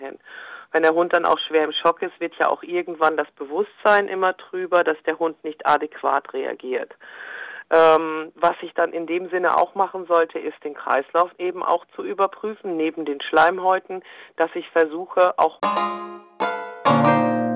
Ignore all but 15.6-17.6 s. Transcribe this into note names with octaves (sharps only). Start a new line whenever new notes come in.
G3 G#3
G#3 F4 D#5
A4 B4 F5
A#2 D3 A#3 C#4 C5 C6
D#4 G4 C5